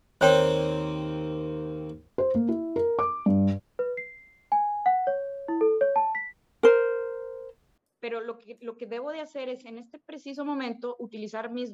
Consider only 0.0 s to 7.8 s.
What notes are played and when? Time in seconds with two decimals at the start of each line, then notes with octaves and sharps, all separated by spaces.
0.21 D#2 A#3 C4 C5 C#5 G5
2.18 C5
2.35 A#3
2.49 E4
2.76 A#4
2.99 D6
3.26 G2
3.79 B4
3.97 C7
4.52 G#5
4.86 F#5
5.07 C#5
5.48 E4
5.61 A4
5.81 C#5
5.96 A5
6.15 B6
6.63 A#4 C5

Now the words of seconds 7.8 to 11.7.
Pero lo que, lo que debo de hacer es en este preciso momento utilizar mis